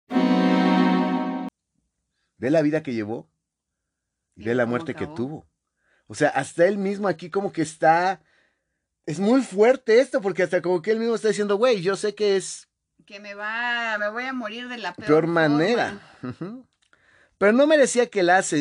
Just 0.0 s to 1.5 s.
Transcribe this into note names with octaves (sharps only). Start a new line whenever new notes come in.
F#3 A3 B3 C4 D#4 F#4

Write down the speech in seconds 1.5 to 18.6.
ve la vida que llevó y, ve la muerte que tuvo. O sea, hasta él mismo aquí como que está... Es muy fuerte esto, porque hasta como que él mismo está diciendo, güey, yo sé que es... Que me va, me voy a morir de la peor, manera. Pero no merecía que la